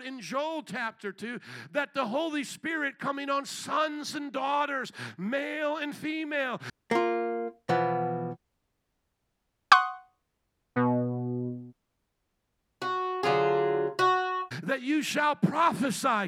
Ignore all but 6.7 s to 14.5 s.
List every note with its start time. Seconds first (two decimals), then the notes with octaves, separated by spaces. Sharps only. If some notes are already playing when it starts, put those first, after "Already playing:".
6.91 A#3 F4
7.69 B2 E3 F3 B3
9.72 F#5 C6 C#6 D#6 F#6
10.76 B2
12.82 F#4
13.23 D3 F#3 F4 G#4
13.99 F#4